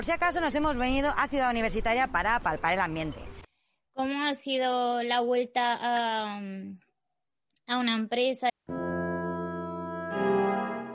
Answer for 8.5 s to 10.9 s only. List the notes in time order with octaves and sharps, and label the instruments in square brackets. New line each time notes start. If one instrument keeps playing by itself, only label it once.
[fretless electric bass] F2 [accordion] E4
[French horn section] C3 G3 [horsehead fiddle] A#3 G#4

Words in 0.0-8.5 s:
si acaso nos hemos venido a Ciudad Universitaria para palpar el ambiente. ¿Cómo ha sido la vuelta a, a una empresa,